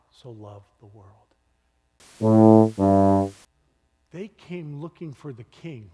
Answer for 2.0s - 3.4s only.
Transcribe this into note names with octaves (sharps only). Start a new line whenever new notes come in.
A2
G2